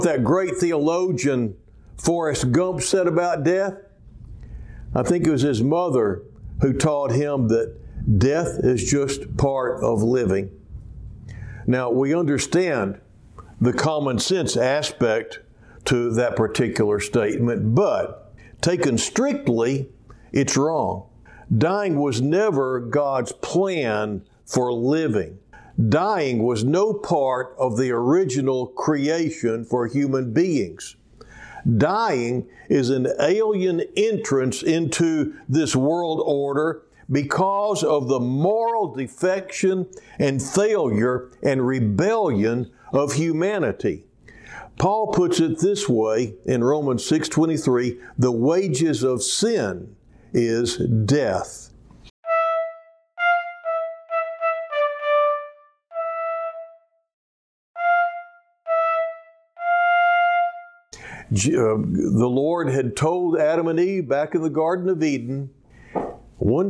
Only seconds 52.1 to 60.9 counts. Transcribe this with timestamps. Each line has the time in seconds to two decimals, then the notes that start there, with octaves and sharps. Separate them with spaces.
52.27 E5
53.18 F5
53.64 E5
54.11 E5
54.41 E5
54.71 D5
55.01 D5
55.93 E5
57.76 F5
58.68 E5
59.59 F5